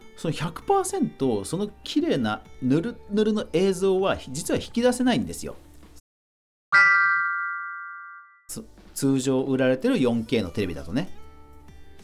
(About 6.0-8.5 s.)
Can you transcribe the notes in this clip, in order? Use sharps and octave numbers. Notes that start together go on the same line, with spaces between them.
D6 F6 G6 B6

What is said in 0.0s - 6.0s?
その100%その綺麗なぬるぬるの映像は実は引き出せないんですよ。